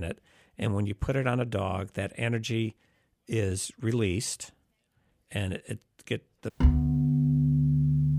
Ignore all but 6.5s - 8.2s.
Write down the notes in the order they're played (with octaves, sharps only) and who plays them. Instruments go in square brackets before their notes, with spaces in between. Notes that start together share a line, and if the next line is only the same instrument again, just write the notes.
[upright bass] D2 B3